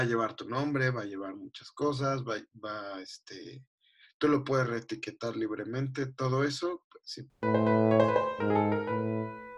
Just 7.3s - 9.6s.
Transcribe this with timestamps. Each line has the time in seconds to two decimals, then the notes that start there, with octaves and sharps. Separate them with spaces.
7.43 A2 B4
7.54 C5
7.66 B4
7.91 C#5
8.00 C5
8.08 B4
8.16 C5
8.40 G#2 A#4
8.50 G#4
8.55 A4
8.72 A#4
8.87 A2 B4